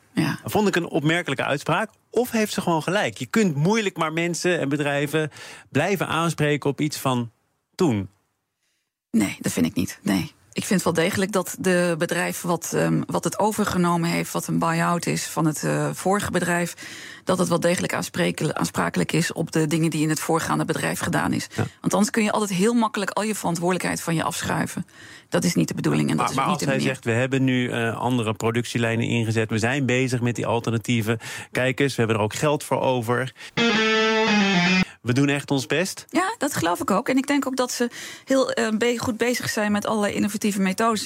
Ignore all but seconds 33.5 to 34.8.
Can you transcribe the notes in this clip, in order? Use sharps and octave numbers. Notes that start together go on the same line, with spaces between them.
A#3
G#3
A3
G#3
G3
F3
F#3